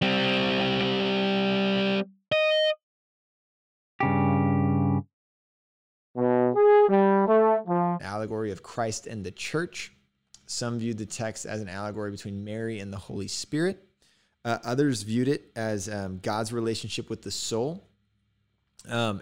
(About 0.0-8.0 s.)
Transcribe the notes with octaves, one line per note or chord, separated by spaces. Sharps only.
G3 C4
D#5
G2 C#3 G4
B2
G#4
G3
A3
F3